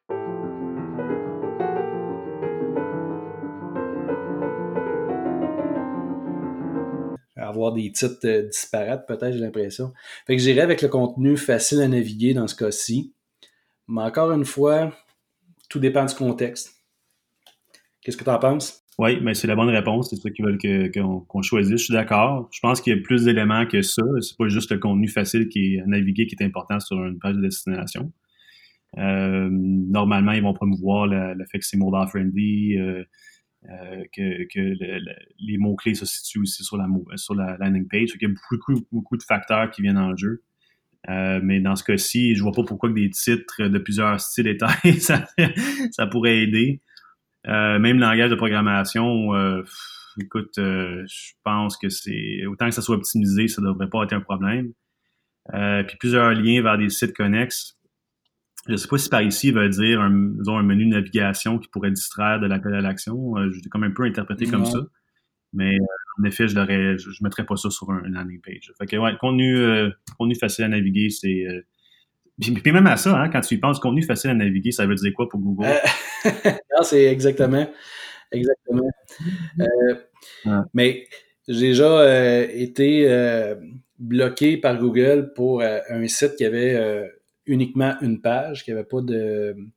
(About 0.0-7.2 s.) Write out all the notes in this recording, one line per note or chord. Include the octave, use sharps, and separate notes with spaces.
A2 G4 A4
F3
F2
C3 F3
E2
B2
B4
G2 G#4 A#4
E3
A#2 G4 A4
F3 F#4 G#4
A#2 G4 A4
F3
F#2
D#3
E2 G#4 A#4
C3 D#3
G2 A4 B4
E3
G#2
D#3
G2
D3 F3
F2 A#4 C5
D3 F3
F#2 A4 B4
D3 F3
A#2 A4 B4
F3
F2 A4 B4
G#4 A#4
C3 D#3
F2 E4 F#4
C3 F3 D#4 F4
F#2 D#4 F4
C#3 F3 D4 E4
F#2 C4 D4
C#3 F3
F#2
D3 F3
F2
C#3 E3
F#2 A#3 C4
C#3 E3